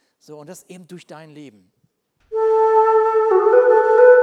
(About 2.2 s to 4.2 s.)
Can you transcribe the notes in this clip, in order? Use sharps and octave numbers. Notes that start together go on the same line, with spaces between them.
A4
F#4
G#4
A4
B4
A4
A4
B4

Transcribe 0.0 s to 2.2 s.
So, und das eben durch dein Leben.